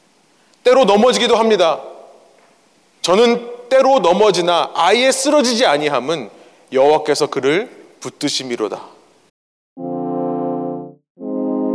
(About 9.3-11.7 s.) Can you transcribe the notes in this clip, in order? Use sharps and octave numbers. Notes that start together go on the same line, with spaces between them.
D3 F3 C4
F3 G#3 C4 D#4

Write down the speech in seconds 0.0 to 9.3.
때로 넘어지기도 합니다. 저는 때로 넘어지나 아예 쓰러지지 아니함은 여호와께서 그를 붙드심이로다.